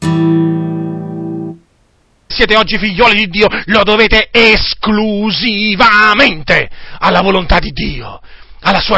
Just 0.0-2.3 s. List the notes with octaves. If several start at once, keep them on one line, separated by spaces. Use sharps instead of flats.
A2 E3 G3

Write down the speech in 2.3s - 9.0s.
siete oggi figlioli di Dio, lo dovete esclusivamente alla volontà di Dio, alla sua